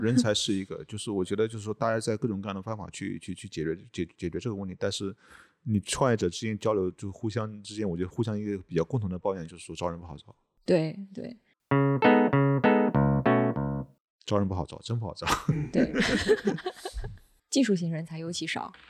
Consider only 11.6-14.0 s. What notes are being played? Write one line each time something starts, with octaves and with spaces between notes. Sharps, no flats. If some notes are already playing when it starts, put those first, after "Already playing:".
C#3
G#3 B3 D#4 A4
C#3
G#3 B3 D#4 A4
C#2
B2 A3 C#4 F#4
C#2